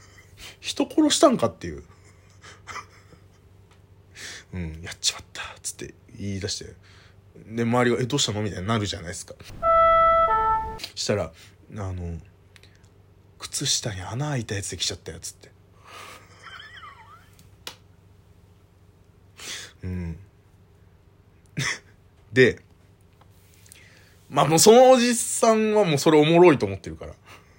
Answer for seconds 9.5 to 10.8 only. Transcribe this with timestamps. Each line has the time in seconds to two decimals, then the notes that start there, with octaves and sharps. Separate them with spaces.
9.63 E5
10.28 A4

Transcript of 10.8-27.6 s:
したら、あの、靴下に穴開いたやつで来ちゃったやつって。うん。で、まあもうそのおじさんはもうそれおもろいと思ってるから。